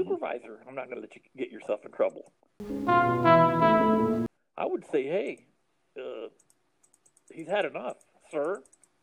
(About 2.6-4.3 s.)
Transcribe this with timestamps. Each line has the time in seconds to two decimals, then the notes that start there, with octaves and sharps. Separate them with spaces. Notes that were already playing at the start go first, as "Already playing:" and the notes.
Already playing: G#3
2.69 C#4
2.87 B2 F4
3.06 B2
3.24 E3 E4
3.43 E3
3.61 A3 E4
3.80 A3
3.99 A#2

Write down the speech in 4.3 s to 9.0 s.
I would say, hey, uh, he's had enough, sir.